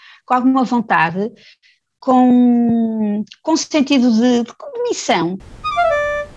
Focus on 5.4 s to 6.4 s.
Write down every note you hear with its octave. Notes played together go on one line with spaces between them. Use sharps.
D#6
D6
F5
E5
D5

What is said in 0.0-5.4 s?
com alguma vontade, com, com sentido de, de missão.